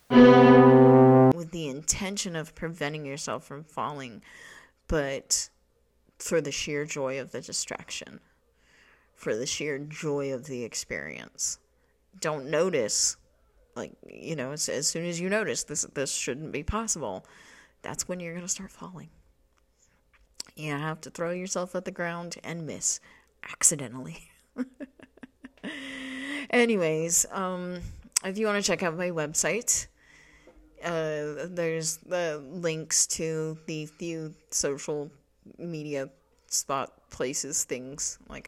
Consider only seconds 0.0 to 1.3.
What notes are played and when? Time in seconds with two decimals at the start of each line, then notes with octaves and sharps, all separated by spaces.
0.13 C3 B3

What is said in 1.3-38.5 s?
with the intention of preventing yourself from falling, but for the sheer joy of the distraction for the sheer joy of the experience. Don't notice, like, you know, as, as soon as you notice this, this shouldn't be possible, that's when you're going to start falling. You have to throw yourself at the ground and miss accidentally. Anyways, um, if you want to check out my website, uh, there's the links to the few social media spot places things. Like